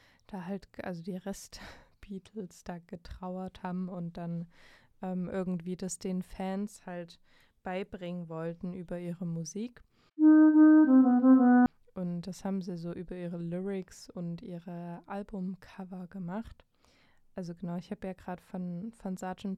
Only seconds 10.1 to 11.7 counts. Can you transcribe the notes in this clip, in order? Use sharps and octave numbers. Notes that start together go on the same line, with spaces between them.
D#4
D#4
C4
B3
C4
B3